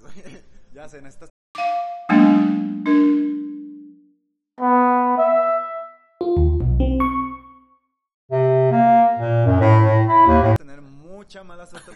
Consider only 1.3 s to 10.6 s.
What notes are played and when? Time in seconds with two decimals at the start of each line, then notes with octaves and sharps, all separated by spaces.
1.55 F5 D6
2.09 F#3 G#3 A#3 B3 D4
2.86 D4 A#4
4.61 B3
5.18 E5
6.21 F4
6.37 D#2
6.61 B1
6.80 C4
7.00 C#6
8.31 C3
8.71 A#3
9.19 A#2
9.46 F#2
9.60 A2
9.83 A2
10.08 E4
10.27 D#2
10.42 A2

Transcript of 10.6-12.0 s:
tener mucha mala suerte